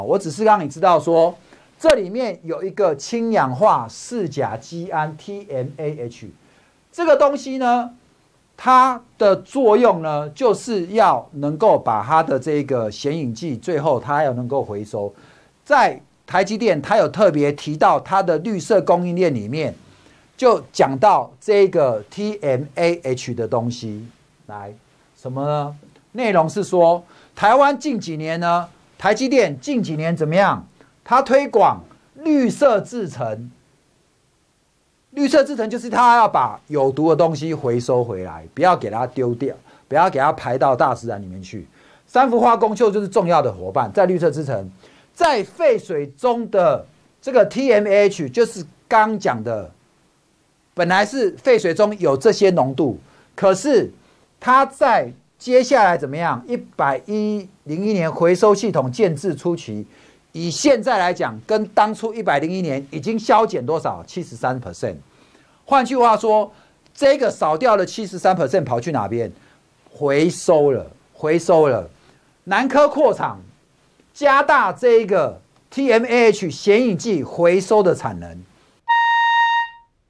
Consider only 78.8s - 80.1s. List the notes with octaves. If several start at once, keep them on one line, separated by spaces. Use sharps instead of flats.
A#5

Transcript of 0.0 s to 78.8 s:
我只是让你知道说，这里面有一个氢氧化四甲基胺 （TMAH） 这个东西呢。它的作用呢，就是要能够把它的这个显影剂，最后它要能够回收。在台积电，它有特别提到它的绿色供应链里面，就讲到这个 TMAH 的东西。来，什么呢？内容是说，台湾近几年呢，台积电近几年怎么样？它推广绿色制成。绿色制成就是它要把有毒的东西回收回来，不要给它丢掉，不要给它排到大自然里面去。三氟化工溴就是重要的伙伴，在绿色制成，在废水中的 这个 TMH 就是刚讲的，本来是废水中有这些浓度，可是它在接下来怎么样？一百一零一年回收系统建制初期。以现在来讲，跟当初一百零一年已经削减多少？七十三 percent。换句话说，这个少掉了七十三 percent 跑去哪边？回收了，回收了。南科扩厂，加大这一个 TMAH 显影剂回收的产能。